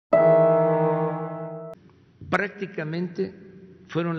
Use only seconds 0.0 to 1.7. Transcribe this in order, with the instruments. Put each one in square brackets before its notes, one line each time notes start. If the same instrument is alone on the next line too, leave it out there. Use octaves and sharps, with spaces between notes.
[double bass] D#3 E3 [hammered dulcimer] E5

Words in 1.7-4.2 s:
prácticamente fueron